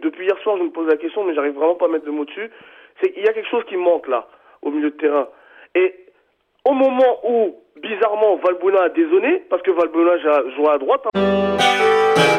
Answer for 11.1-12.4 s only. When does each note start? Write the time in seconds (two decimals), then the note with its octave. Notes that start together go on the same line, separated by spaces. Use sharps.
11.14 E2 G3
11.58 G3 B3 G4 F#5
11.80 F#4 G4 A4
12.15 A#2 C#3 E3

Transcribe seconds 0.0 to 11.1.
Depuis hier soir, je me pose la question, mais j'arrive vraiment pas à mettre le mot dessus. C'est qu'il y a quelque chose qui manque là, au milieu de terrain. Et au moment où, bizarrement, Valbuena a désonné, parce que Valbuena j'ai joué à droite à